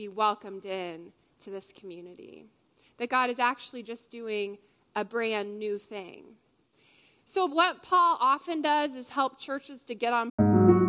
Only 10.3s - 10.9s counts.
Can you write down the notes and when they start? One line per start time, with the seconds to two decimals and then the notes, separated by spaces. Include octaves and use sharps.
10.39 G#2
10.53 F#3
10.68 F#4